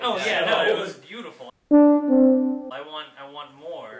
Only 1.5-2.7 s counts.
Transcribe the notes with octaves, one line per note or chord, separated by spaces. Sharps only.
D4
C4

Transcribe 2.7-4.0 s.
I want I want more.